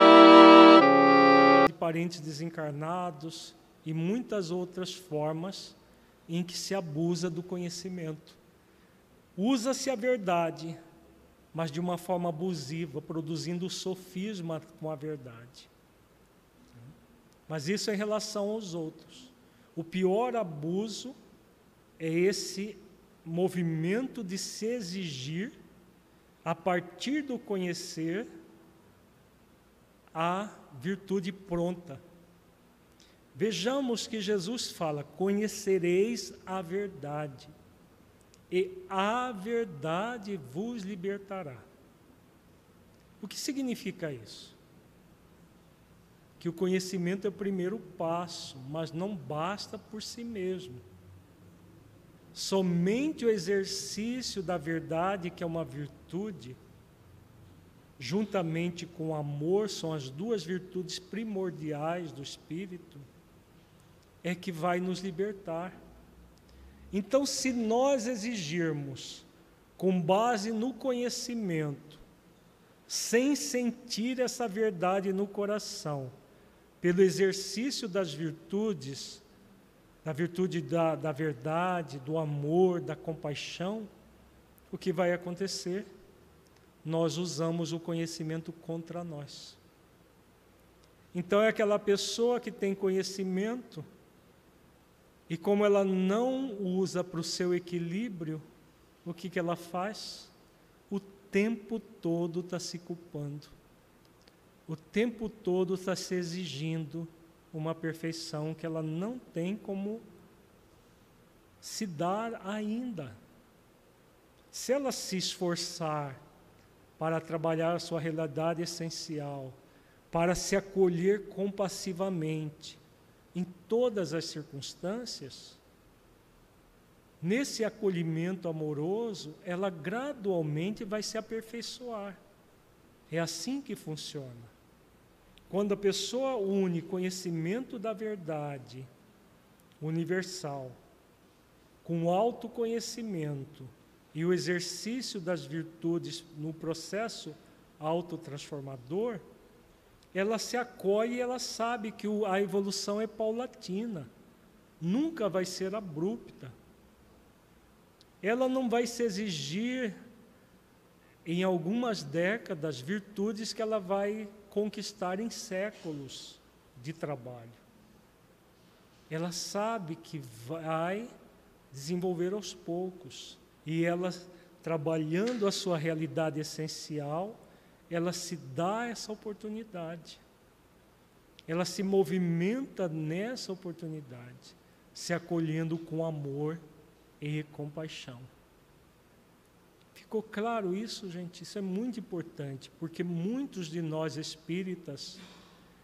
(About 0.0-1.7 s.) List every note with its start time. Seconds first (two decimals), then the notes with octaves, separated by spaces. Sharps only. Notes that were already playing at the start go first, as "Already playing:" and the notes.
Already playing: G3 A#3 E4
0.79 C#3 F3 C#4 G4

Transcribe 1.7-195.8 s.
de parentes desencarnados e muitas outras formas em que se abusa do conhecimento. Usa-se a verdade, mas de uma forma abusiva, produzindo sofisma com a verdade. Mas isso é em relação aos outros. O pior abuso é esse movimento de se exigir, a partir do conhecer, a virtude pronta. Vejamos que Jesus fala: Conhecereis a verdade e a verdade vos libertará. O que significa isso? Que o conhecimento é o primeiro passo, mas não basta por si mesmo. Somente o exercício da verdade, que é uma virtude, juntamente com o amor, são as duas virtudes primordiais do Espírito, é que vai nos libertar. Então, se nós exigirmos, com base no conhecimento, sem sentir essa verdade no coração, pelo exercício das virtudes, da virtude da, da verdade, do amor, da compaixão, o que vai acontecer? Nós usamos o conhecimento contra nós. Então é aquela pessoa que tem conhecimento, e como ela não usa para o seu equilíbrio, o que, que ela faz? O tempo todo está se culpando. O tempo todo está se exigindo uma perfeição que ela não tem como se dar ainda. Se ela se esforçar para trabalhar a sua realidade essencial, para se acolher compassivamente, em todas as circunstâncias, nesse acolhimento amoroso, ela gradualmente vai se aperfeiçoar. É assim que funciona. Quando a pessoa une conhecimento da verdade universal com o autoconhecimento e o exercício das virtudes no processo autotransformador, ela se acolhe e ela sabe que a evolução é paulatina, nunca vai ser abrupta. Ela não vai se exigir em algumas décadas virtudes que ela vai conquistar em séculos de trabalho. Ela sabe que vai desenvolver aos poucos e ela trabalhando a sua realidade essencial, ela se dá essa oportunidade. Ela se movimenta nessa oportunidade, se acolhendo com amor e compaixão. Ficou claro isso, gente? Isso é muito importante, porque muitos de nós espíritas